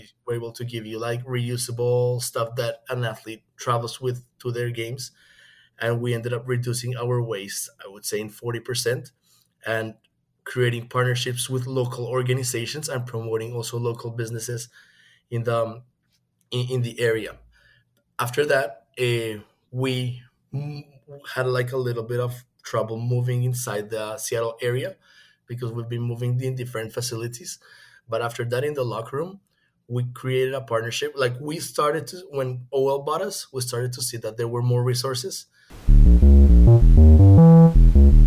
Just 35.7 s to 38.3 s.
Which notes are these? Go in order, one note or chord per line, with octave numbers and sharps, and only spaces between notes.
D1
A#1
C#2
A#1
A#2
E1
D#2
G2
E3
E1
C#2
D#1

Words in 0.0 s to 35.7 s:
you we're able to give you like reusable stuff that an athlete travels with to their games. And we ended up reducing our waste i would say in 40% and creating partnerships with local organizations and promoting also local businesses in the um, in, in, the area. After that uh, we had like a little bit of trouble moving inside the seattle area because we've been moving in different facilities but after that in the locker room we created a partnership like we started to when OL bought us we started to see that there were more resources